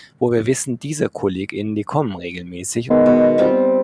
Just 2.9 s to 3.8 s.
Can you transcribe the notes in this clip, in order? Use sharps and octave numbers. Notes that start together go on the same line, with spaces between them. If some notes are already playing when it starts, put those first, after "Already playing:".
Already playing: D#3 G#3 B3
B2
G3 C4 F4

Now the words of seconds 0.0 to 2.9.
wo wir wissen, diese KollegInnen, die kommen regelmäßig.